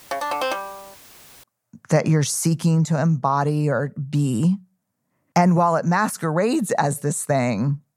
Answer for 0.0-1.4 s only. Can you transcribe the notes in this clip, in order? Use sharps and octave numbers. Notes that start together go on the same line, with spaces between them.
C#3
D4
D3
C4
G3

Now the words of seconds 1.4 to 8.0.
that you're seeking to embody or be. And while it masquerades as this thing,